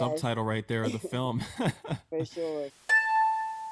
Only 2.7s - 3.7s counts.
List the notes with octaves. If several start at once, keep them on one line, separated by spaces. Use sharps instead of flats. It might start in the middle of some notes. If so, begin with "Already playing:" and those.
A5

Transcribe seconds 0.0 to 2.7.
subtitle right there of the film. for sure,